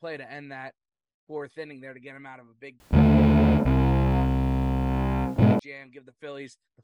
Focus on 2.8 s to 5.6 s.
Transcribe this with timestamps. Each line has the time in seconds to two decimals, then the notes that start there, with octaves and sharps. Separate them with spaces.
2.93 D#2 D3 A3
3.65 C2
5.39 G#2 B2 G#3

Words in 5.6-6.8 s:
jam, give the Phillies the